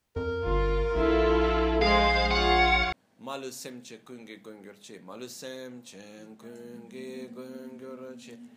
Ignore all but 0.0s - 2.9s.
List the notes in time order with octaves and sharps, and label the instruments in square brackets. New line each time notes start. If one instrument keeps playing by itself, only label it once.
[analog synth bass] F2 [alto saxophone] A#4
[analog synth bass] G1 [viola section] F4
[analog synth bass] A#1 [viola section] E4 F4 A4
[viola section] G#3 C5 [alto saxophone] G#4 [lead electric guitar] F5
[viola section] F4 C#5 F5 [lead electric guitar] F#5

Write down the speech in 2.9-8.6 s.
Malu Semche Kungi Gungurchi. Malu Semche Kungi Gungurchi.